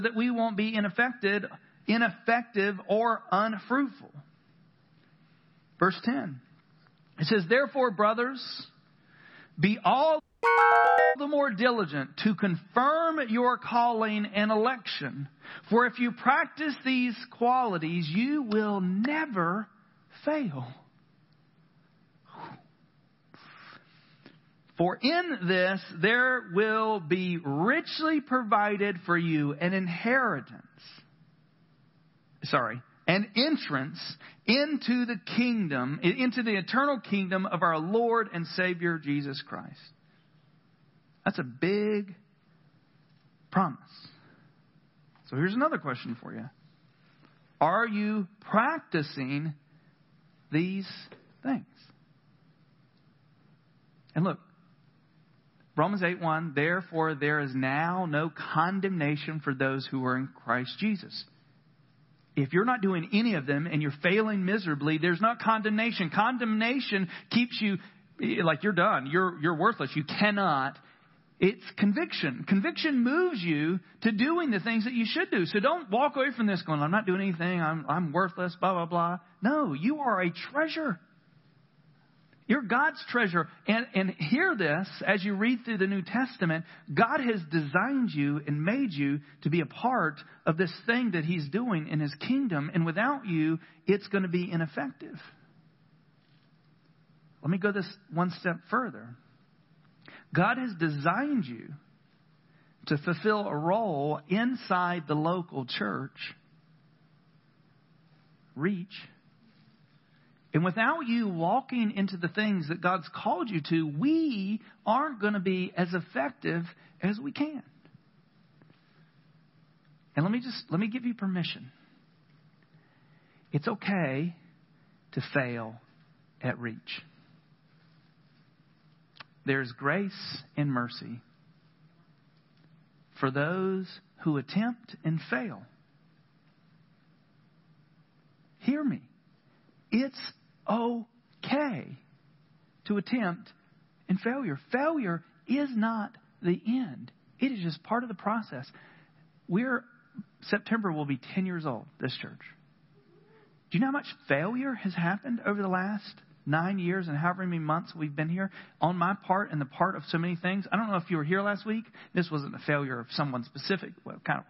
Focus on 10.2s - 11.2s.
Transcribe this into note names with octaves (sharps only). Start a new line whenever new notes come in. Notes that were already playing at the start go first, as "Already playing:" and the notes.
A#4 A#5 C#6 F#6 C#7
G#5 E6 F6 G6
F5 G6
B4 G5
B4 D#5 A#6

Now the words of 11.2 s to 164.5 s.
the more diligent to confirm your calling and election. For if you practice these qualities, you will never fail. For in this there will be richly provided for you an inheritance. Sorry, an entrance into the kingdom, into the eternal kingdom of our Lord and Savior Jesus Christ. That's a big promise. So here's another question for you. Are you practicing these things? And look, Romans 8 1, therefore there is now no condemnation for those who are in Christ Jesus. If you're not doing any of them and you're failing miserably, there's not condemnation. Condemnation keeps you like you're done. You're, you're worthless. You cannot. It's conviction. Conviction moves you to doing the things that you should do. So don't walk away from this going, I'm not doing anything. I'm, I'm worthless, blah, blah, blah. No, you are a treasure. You're God's treasure. And, and hear this as you read through the New Testament. God has designed you and made you to be a part of this thing that He's doing in His kingdom. And without you, it's going to be ineffective. Let me go this one step further. God has designed you to fulfill a role inside the local church. Reach and without you walking into the things that God's called you to, we aren't going to be as effective as we can. And let me just let me give you permission. It's okay to fail at reach. There's grace and mercy for those who attempt and fail. Hear me. It's okay to attempt and failure. Failure is not the end. It is just part of the process. We're September will be 10 years old, this church. Do you know how much failure has happened over the last nine years and however many months we've been here on my part and the part of so many things. I don't know if you were here last week. This wasn't a failure of someone specific. Well, kind of